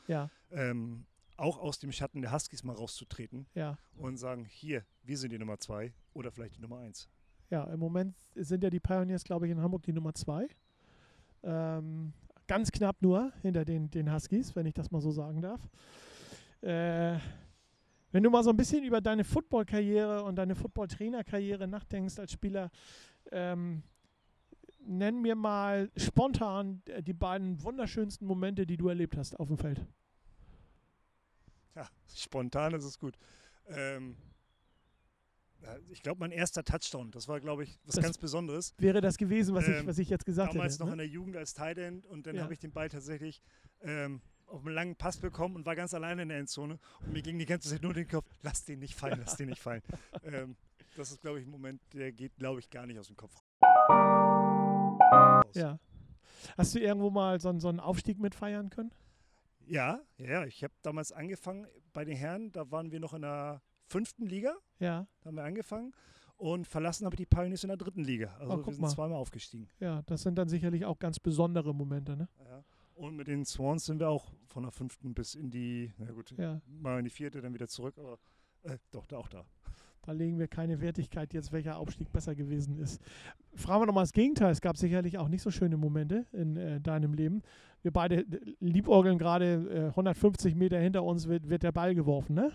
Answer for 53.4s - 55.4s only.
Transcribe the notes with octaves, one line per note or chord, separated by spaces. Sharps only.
F#5
D#5
D3 G3 A#3 A#4 D5
F#5
C3 G3 D4 C5 D#5